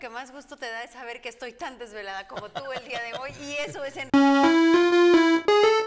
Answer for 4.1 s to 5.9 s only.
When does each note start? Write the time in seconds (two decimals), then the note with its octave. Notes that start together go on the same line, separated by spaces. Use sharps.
4.14 C#4
4.43 E4
4.74 F4
4.93 F4
5.14 E4
5.48 G#4
5.63 A4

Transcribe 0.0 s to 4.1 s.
que más gusto te da es saber que estoy tan desvelada como tú el día de hoy y eso es en